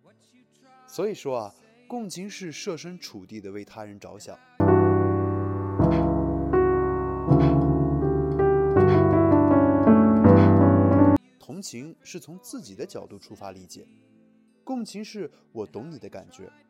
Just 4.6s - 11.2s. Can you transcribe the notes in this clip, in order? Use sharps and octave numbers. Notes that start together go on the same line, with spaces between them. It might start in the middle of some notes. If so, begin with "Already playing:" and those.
Already playing: G2 E3 D4
F#4
C#2 C#3 E3
F#4
D2 C#3 E3
G4
G4
G2 D3 F#4
E4
E4
D4
C#4
A3
G2 E3 B3
C#4
C#4
D4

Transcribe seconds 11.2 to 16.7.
同情是从自己的角度出发理解。共情是我懂你的感觉。